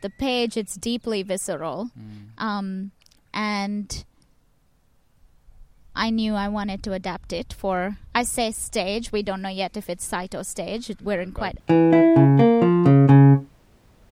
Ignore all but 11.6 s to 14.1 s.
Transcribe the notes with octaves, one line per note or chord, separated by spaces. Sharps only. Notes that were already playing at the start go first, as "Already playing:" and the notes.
E3
E4
C#3
A#3
F3
C#3
C#3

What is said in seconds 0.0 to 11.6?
the page it's deeply visceral Mm. um, and I knew I wanted to adapt it for. I say stage. We don't know yet if it's site or stage. We're in quite